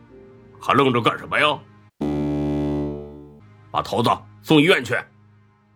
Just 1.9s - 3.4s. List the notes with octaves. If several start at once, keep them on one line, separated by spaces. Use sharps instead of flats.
D2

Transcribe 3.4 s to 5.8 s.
把头子送医院去。